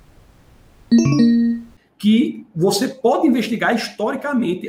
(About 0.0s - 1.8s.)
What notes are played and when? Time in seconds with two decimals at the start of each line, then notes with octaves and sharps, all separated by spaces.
0.92 A#3
0.98 E4
1.05 C#3
1.12 D4
1.19 A#3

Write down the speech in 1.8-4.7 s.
Que você pode investigar historicamente.